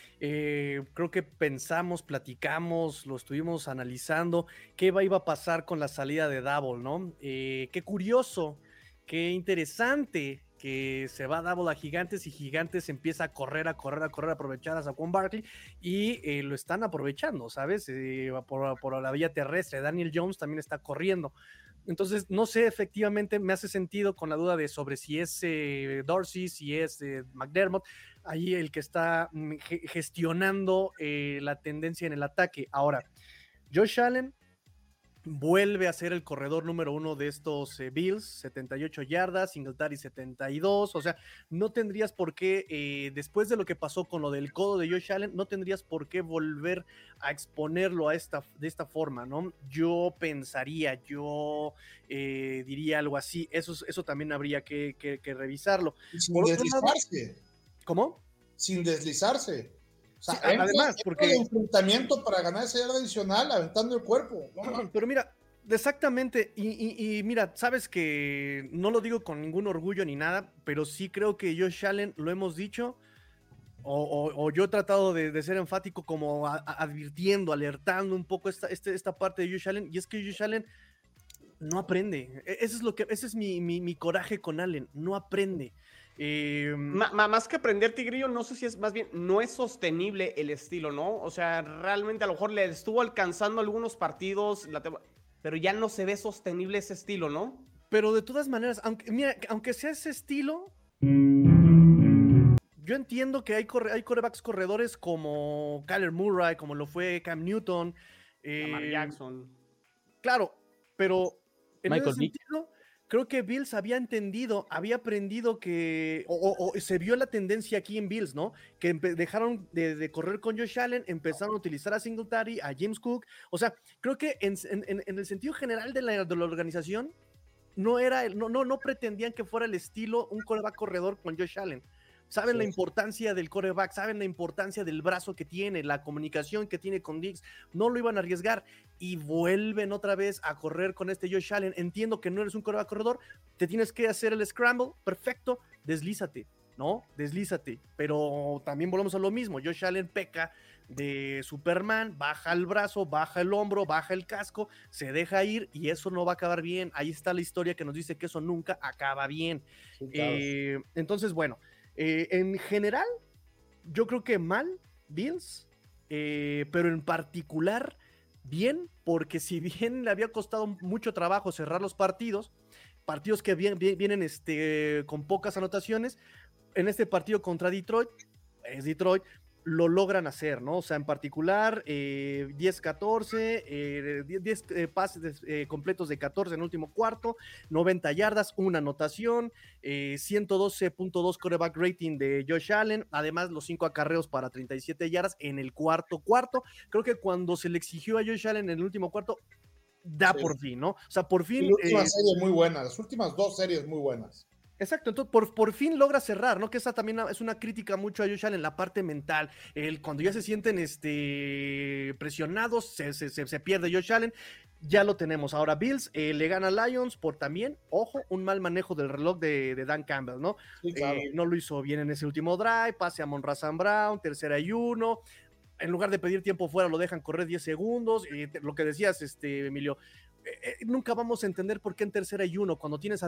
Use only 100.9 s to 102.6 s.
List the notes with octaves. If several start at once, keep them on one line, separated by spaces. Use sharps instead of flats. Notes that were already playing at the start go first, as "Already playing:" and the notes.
C#3
C2 G2 C3 E3
D#2 E3
A2 C#3
E1 D2 B2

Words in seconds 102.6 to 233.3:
yo entiendo que hay, corre- hay corebacks corredores como Kyler Murray, como lo fue Cam Newton. Eh, Jackson. Claro, pero en Michael ese Vick. sentido, creo que Bills había entendido, había aprendido que, o, o- o se vio la tendencia aquí en Bills, ¿no? Que dejaron de, de correr con Josh Allen, empezaron a utilizar a Singletary, a James Cook. O sea, creo que en, en- en- en el sentido general de la, de la organización, no era, el- no, no, no pretendían que fuera el estilo un coreback corredor con Josh Allen. Saben Sí. la importancia del coreback, saben la importancia del brazo que tiene, la comunicación que tiene con Diggs. No lo iban a arriesgar y vuelven otra vez a correr con este Josh Allen. Entiendo que no eres un coreback corredor, te tienes que hacer el scramble, perfecto, deslízate, ¿no? Deslízate. Pero también volvemos a lo mismo. Josh Allen peca de Superman, baja el brazo, baja el hombro, baja el casco, se deja ir y eso no va a acabar bien. Ahí está la historia que nos dice que eso nunca acaba bien. Sí, claro. Eh, entonces, bueno, eh, en general, yo creo que mal, Bills, eh, pero en particular, bien, porque si bien le había costado mucho trabajo cerrar los partidos, partidos que bien- vienen este, con pocas anotaciones, en este partido contra Detroit, es Detroit, lo logran hacer, ¿no? O sea, en particular, eh, 10-14, eh, 10, 10, eh, pases eh, completos de 14 en el último cuarto, 90 yardas, una anotación, eh, 112.2 coreback rating de Josh Allen, además los 5 acarreos para 37 yardas en el cuarto cuarto. Creo que cuando se le exigió a Josh Allen en el último cuarto, da Sí. por fin, ¿no? O sea, por fin... la última eh, serie muy buena, las últimas dos series muy buenas. Exacto, entonces por, por fin logra cerrar, ¿no? Que esa también es una crítica mucho a Josh Allen, la parte mental. El, cuando ya se sienten este, presionados, se, se, se pierde Josh Allen. Ya lo tenemos. Ahora Bills eh, le gana a Lions por también, ojo, un mal manejo del reloj de, de Dan Campbell, ¿no? Sí, claro. Eh, no lo hizo bien en ese último drive, pase a Monra Brown, tercera y uno. En lugar de pedir tiempo fuera, lo dejan correr 10 segundos. Te- lo que decías, este, Emilio, eh, eh, nunca vamos a entender por qué en tercera y uno, cuando tienes a